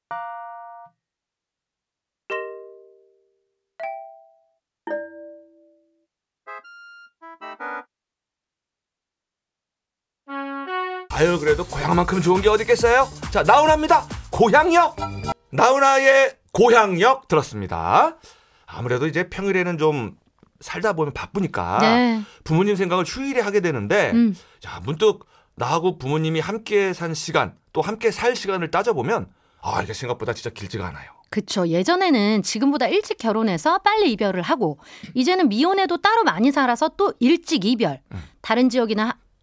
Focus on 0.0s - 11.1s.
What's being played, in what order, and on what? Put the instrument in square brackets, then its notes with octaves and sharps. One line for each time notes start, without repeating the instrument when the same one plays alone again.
[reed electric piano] F5 A#5 D6 F#6
[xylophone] G4 A#4 D#5 C6 A#6 E7
E5 G5
[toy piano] E4 D5
[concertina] G#4 C5 E5
F6
E4
A3 D#4 G4 B5 E6
B3 C#4 D4 A#4 B4
[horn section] C#4
F#4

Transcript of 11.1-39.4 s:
아유 그래도 고향만큼 좋은 게 어디 있겠어요? 자 나훈아입니다. 고향역. 나훈아의 고향역 들었습니다. 아무래도 이제 평일에는 좀 살다 보면 바쁘니까 네. 부모님 생각을 휴일에 하게 되는데 음. 자 문득 나하고 부모님이 함께 산 시간 또 함께 살 시간을 따져보면 아 이게 생각보다 진짜 길지가 않아요. 그쵸. 예전에는 지금보다 일찍 결혼해서 빨리 이별을 하고, 이제는 미혼에도 따로 많이 살아서 또 일찍 이별. 음. 다른 지역이나, 하-